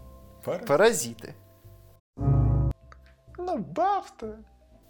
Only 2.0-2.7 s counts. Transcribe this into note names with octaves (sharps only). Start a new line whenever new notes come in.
B1 A2 C#3